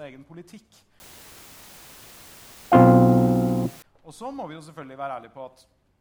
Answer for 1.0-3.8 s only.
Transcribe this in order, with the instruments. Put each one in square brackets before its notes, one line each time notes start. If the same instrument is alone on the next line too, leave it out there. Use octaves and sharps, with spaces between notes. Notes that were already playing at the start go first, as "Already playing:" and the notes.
[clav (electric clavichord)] B1 C4 F4 F5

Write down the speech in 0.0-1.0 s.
av egen politikk.